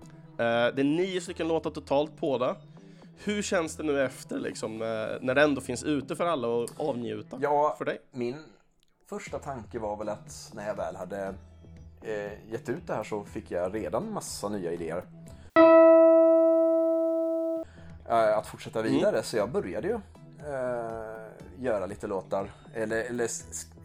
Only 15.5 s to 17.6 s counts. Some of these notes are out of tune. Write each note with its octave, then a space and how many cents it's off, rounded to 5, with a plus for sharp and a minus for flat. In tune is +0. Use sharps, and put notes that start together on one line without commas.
E4 +0 E5 -20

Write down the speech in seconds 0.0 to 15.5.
det är nio stycken låtar totalt på det. Hur känns det nu efter liksom, eh, när det ändå finns ute för alla att avnjuta Ja, för dig? min första tanke var väl att när jag väl hade eh, gett ut det här så fick jag redan massa nya idéer